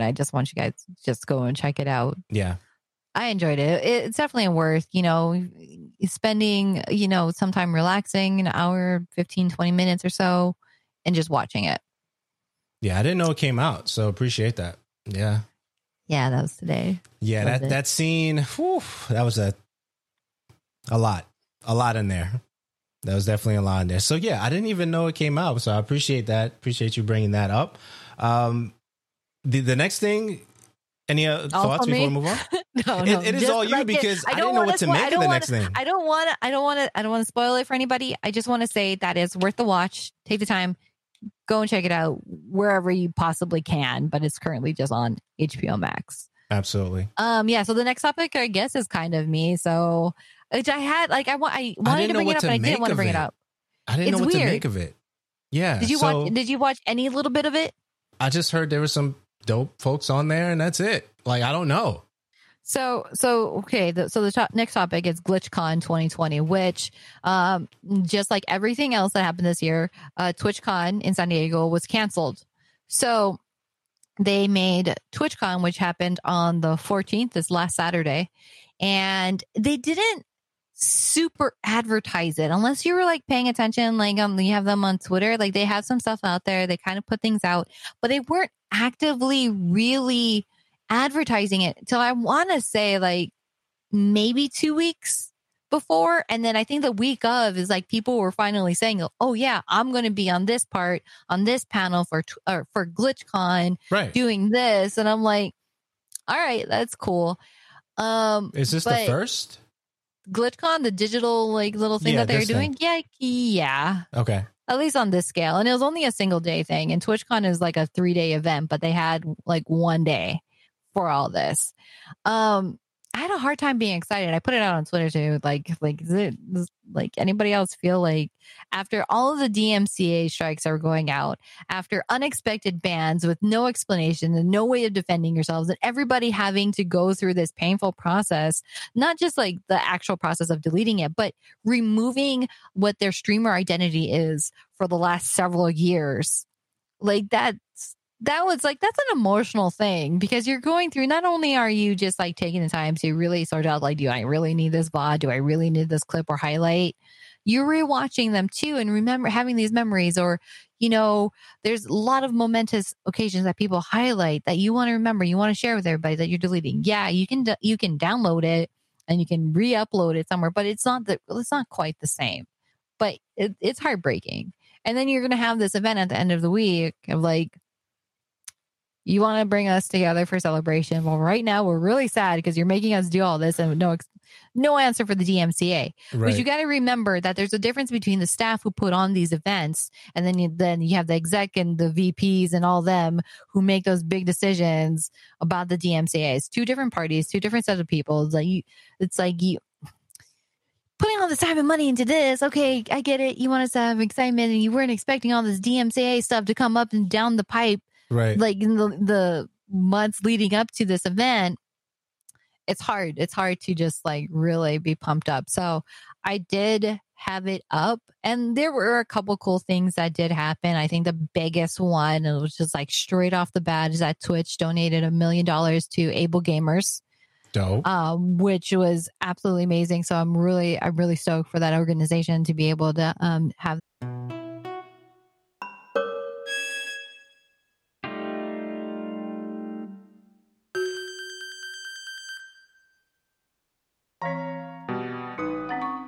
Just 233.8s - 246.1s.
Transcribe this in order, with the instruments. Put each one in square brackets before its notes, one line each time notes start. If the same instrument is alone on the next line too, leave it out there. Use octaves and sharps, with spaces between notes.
[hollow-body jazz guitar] B2
E4
F#4
[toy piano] B5
A#4 C#5 D6
[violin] G#6 E7
[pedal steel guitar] G3 A3 D#4 F4 G4
[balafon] F#4 [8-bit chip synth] G6
[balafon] E3 C4 [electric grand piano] C#5 F5 A#5
[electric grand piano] B2 G3 B3
[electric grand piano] A1 B4 D#6 [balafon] D#4
[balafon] C4 C#4 F#5
C#6